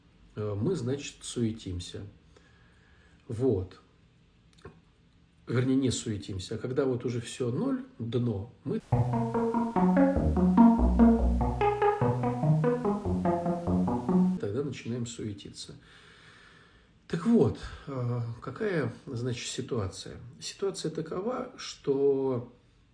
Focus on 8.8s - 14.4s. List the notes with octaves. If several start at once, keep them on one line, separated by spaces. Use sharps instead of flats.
B2
A#3
A#3
A#3
F#3
C#4
D#2
F#3
A#3
B1
A#3
B1
B2
G#4
G#4
B2
B3
D#3
B3
G#3
F#2
F3
F3
F#2
B2
F#3